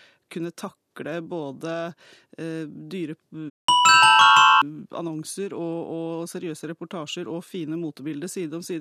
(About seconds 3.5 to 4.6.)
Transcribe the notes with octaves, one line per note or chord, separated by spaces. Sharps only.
B5 F#7
E6 G6 E7
F7
A5 F#7
C#6 F6
C6 E7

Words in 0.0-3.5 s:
kunne takle både eh, dyre